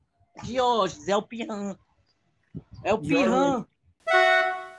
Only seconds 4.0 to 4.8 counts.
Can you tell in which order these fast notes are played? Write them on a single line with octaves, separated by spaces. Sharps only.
E5 F#5 F#4